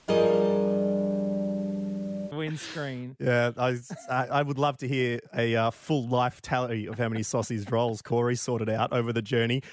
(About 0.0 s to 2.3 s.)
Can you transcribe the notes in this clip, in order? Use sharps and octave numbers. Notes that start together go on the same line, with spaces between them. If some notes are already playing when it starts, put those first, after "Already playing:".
G2 F3 G3 G#4 A#4 D#5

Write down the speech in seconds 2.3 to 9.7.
windscreen. Yeah, I, I would love to hear a uh, full life tally of how many sausage rolls Corey sorted out over the journey.